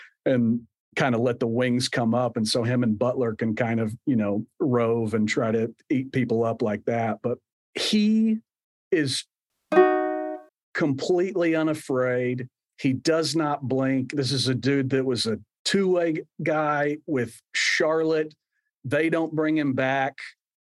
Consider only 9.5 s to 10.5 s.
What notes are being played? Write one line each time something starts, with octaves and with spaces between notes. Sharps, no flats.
D#4 F#4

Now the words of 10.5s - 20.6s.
completely unafraid. He does not blink. This is a dude that was a two-way guy with Charlotte. They don't bring him back.